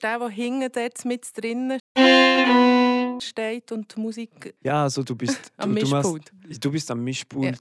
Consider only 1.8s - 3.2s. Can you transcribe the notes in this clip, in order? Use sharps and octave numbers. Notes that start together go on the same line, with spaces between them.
C4 F4
B3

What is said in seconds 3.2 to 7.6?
steht und die Musik Ja, also du bist am du, du, machst, Mischpult. du bist am Mischpult,